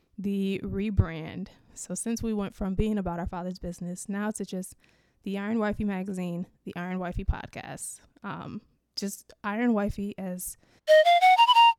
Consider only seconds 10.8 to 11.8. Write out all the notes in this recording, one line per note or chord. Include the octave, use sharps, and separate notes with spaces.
D#5
F5
F#5
A#5
B5
A#5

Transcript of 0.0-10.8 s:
the rebrand. So, since we went from being about our father's business now to just the Iron Wifey magazine, the Iron Wifey podcast, um, just Iron Wifey as